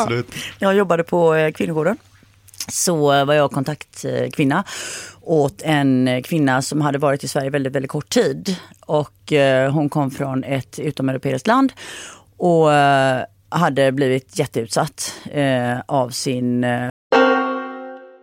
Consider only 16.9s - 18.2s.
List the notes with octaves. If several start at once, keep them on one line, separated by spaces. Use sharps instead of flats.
C4 D4 F#4 A#4 C5